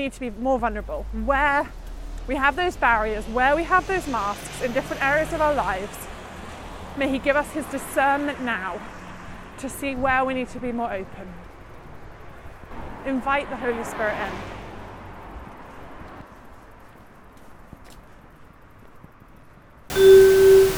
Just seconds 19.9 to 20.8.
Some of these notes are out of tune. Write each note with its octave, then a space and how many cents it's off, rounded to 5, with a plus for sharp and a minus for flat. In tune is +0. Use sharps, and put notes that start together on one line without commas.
G4 -30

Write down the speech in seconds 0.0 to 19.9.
need to be more vulnerable, where we have those barriers, where we have those masks in different areas of our lives. May He give us His discernment now to see where we need to be more open. Invite the Holy Spirit in.